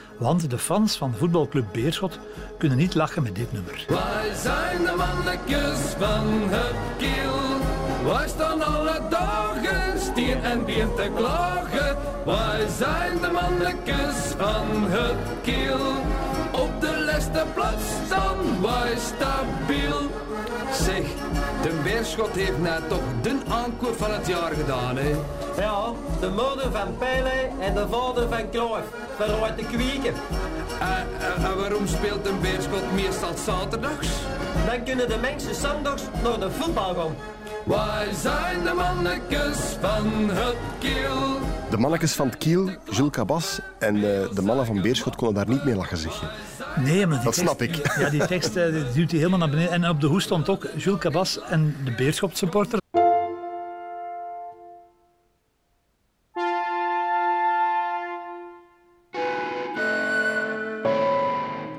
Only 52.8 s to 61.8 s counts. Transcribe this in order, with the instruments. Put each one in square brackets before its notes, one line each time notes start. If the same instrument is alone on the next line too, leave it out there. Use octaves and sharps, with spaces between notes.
[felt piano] F4 A4 F5
[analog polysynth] F4 [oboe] A5
[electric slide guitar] D#4 F4 F#4 [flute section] B4 G#5
[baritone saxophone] A3 [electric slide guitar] C4 D#4 D#5 [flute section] F#6
[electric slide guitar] A#2 D#3 C4 [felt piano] C#5 [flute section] B5